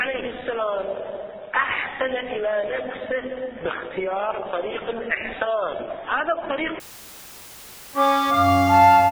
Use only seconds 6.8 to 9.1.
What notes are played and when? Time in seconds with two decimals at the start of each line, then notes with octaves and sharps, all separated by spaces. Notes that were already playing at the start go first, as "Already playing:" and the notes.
7.96 C#4 D6
8.32 F#2 C#4 F5
8.68 A5